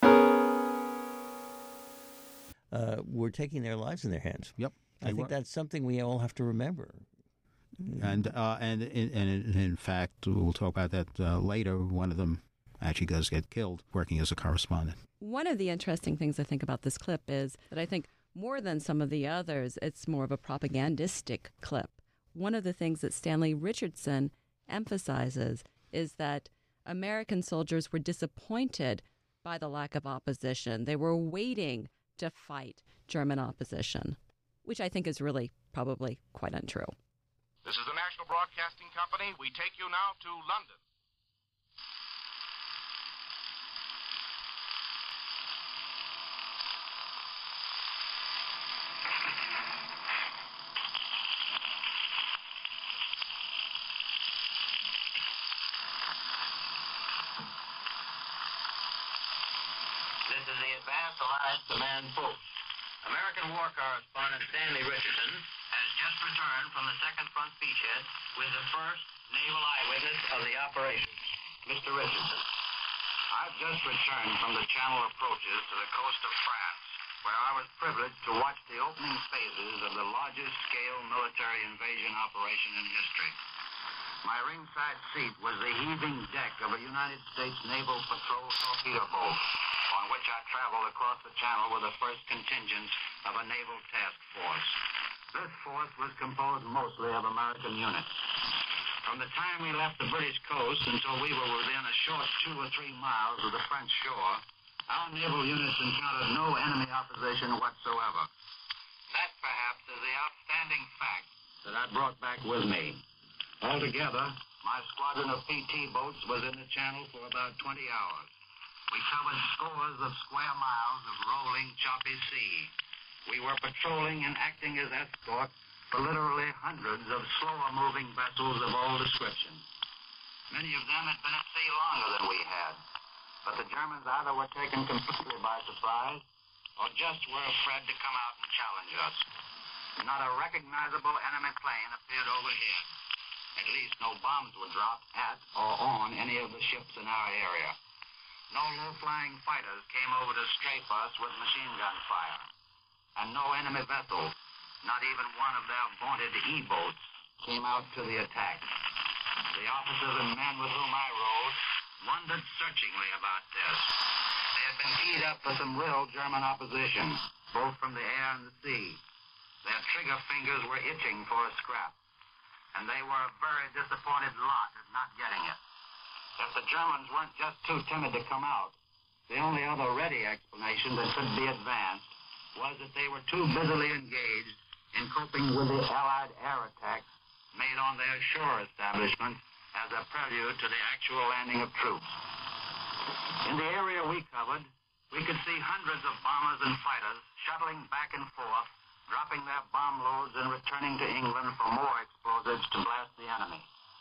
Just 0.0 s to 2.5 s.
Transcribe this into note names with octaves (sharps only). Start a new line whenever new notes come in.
B3 C#4 G#4 A#4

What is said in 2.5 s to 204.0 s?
uh, were taking their lives in their hands. Yep. I think were. that's something we all have to remember. And uh, and in, and in fact, we'll talk about that uh, later. One of them actually does get killed working as a correspondent. One of the interesting things I think about this clip is that I think more than some of the others, it's more of a propagandistic clip. One of the things that Stanley Richardson emphasizes is that American soldiers were disappointed by the lack of opposition. They were waiting to fight German opposition, which I think is really probably quite untrue. This is the National Broadcasting Company. We take you now to London. This is the Alliance Command Post. American war correspondent Stanley Richardson has just returned from the second front beachhead with the first naval eyewitness of the operation. Mr. Richardson. I've just returned from the channel approaches to the coast of France, where I was privileged to watch the opening phases of the largest scale military invasion operation in history. My ringside seat was the heaving deck of a United States Naval Patrol torpedo boat, on which I traveled across the channel with the first contingent of a naval task force. This force was composed mostly of American units. From the time we left the British coast until we were within a short two or three miles of the French shore, our naval units encountered no enemy opposition whatsoever. That, perhaps, is the outstanding fact that I brought back with me. Altogether, my squadron of PT boats was in the channel for about 20 hours. We covered scores of square miles of rolling, choppy sea. We were patrolling and acting as escort for literally hundreds of slower moving vessels of all descriptions. Many of them had been at sea longer than we had, but the Germans either were taken completely by surprise or just were afraid to come out and challenge us. Not a recognizable enemy plane appeared overhead. At least no bombs were dropped at or on any of the ships in our area. No low-flying fighters came over to strafe us with machine gun fire. And no enemy vessels, not even one of their vaunted E-boats, came out to the attack. The officers and men with whom I rode wondered searchingly about this. They had been keyed up for some real German opposition, both from the air and the sea. Their trigger fingers were itching for a scrap, and they were a very disappointed lot at not getting it. If the Germans weren't just too timid to come out, the only other ready explanation that could be advanced was that they were too busily engaged in coping with the Allied air attacks made on their shore establishment as a prelude to the actual landing of troops. In the area we covered, we could see hundreds of bombers and fighters shuttling back and forth, dropping their bomb loads and returning to England for more explosives to blast the enemy.